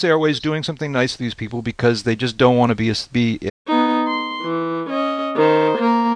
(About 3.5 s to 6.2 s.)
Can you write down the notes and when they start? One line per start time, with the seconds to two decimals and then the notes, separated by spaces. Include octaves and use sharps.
3.67 B3 D#4
4.07 C6
4.42 E3
4.90 C#4 D#5
5.36 D#3 C5
5.78 A#3 A#4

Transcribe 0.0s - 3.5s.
Airways doing something nice to these people because they just don't want to be be